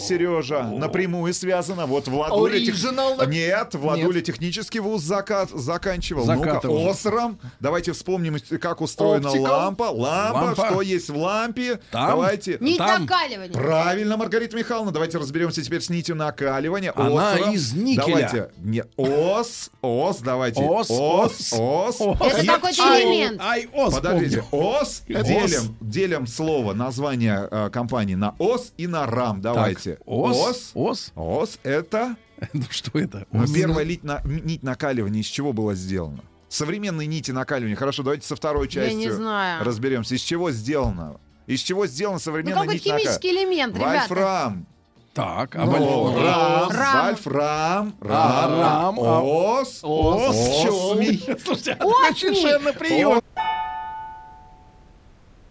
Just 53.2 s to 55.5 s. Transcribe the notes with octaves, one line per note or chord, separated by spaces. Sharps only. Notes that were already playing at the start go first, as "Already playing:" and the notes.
F#5 A5 D#6